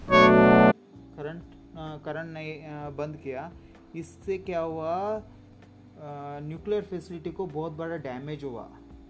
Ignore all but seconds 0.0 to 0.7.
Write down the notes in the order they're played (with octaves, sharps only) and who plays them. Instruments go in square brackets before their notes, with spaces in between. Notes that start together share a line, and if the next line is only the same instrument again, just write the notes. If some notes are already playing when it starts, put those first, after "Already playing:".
[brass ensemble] B2 F#3 A3 D4 C#5